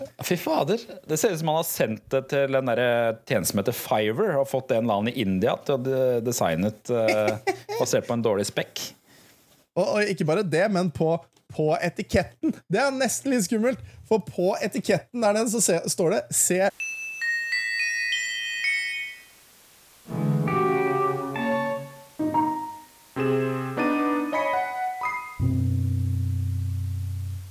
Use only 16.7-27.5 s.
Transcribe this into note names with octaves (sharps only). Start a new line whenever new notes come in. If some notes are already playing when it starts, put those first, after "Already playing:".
E7
A#6
B6
D#7
G7
C#7
D3 E3 G#3 A3
C#3 F#4 G4
A#3 C#5 A5
D#4
A#5
C3 C4 G#4 E7
B3 D4 D#4 D6 A6 D#7
C#5 D#5 G#5 B5 B6 C#7
F#5
B5 D#6 C7
F#2 B2 C4